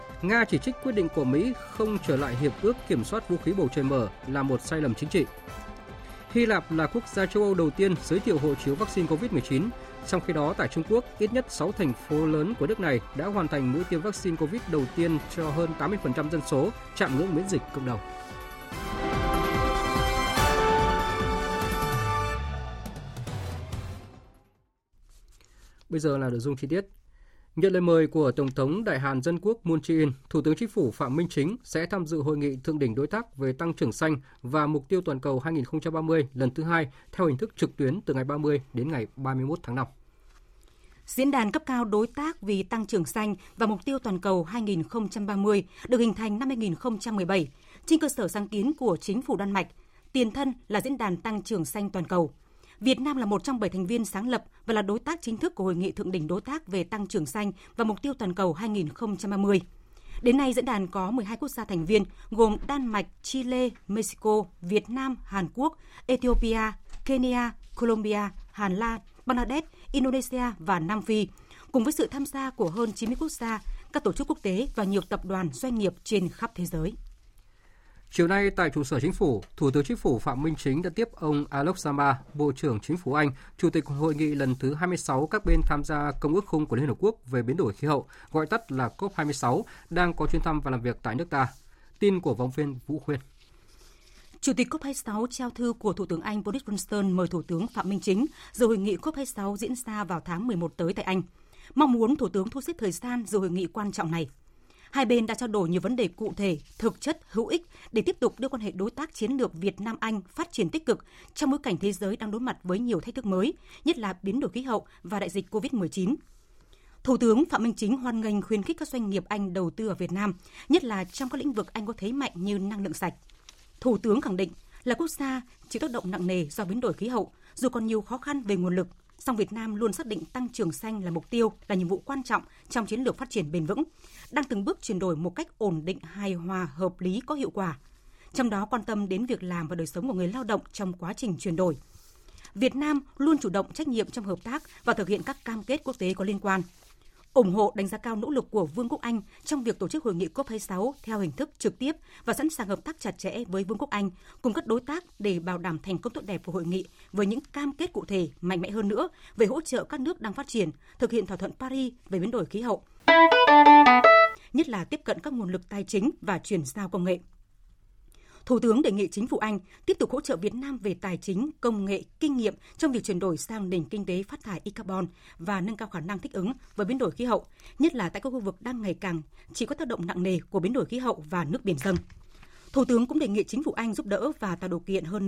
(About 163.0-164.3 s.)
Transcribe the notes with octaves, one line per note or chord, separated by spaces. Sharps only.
E4
B4
D4
D4
B3
E5